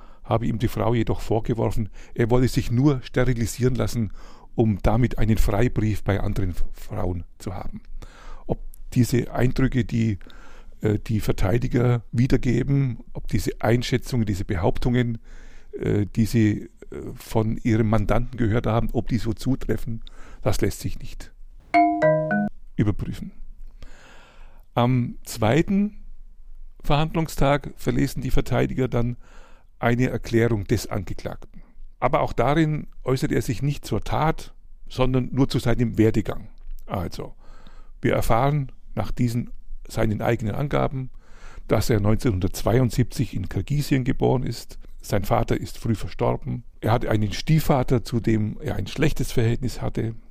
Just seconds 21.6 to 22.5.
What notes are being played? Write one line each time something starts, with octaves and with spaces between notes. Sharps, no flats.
D#4 F5
D#3 D#5
G#3